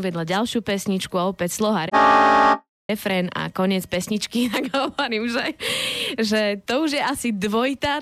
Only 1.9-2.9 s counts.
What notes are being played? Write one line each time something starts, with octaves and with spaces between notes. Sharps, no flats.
A3 C#4 D4 G4 D#5 G#5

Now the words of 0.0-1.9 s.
uvedla ďalšiu pesničku a opäť sloha,